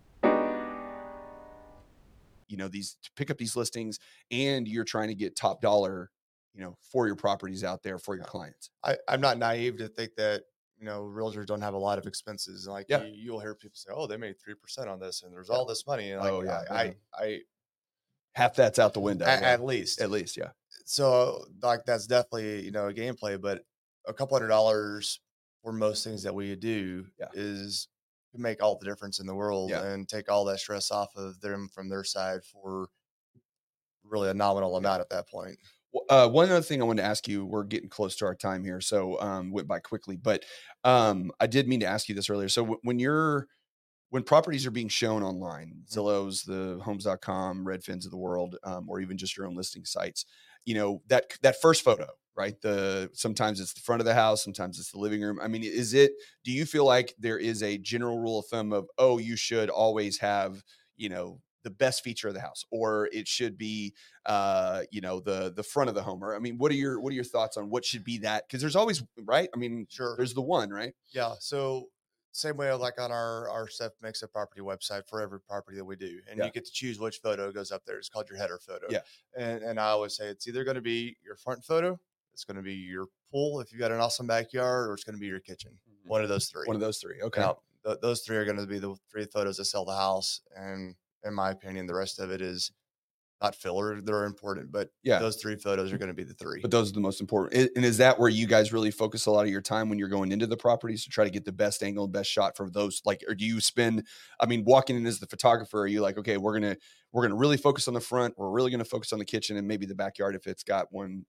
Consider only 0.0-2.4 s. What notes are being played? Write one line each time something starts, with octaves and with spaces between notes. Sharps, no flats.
G#3 B3 D4 D#4 F#4 G4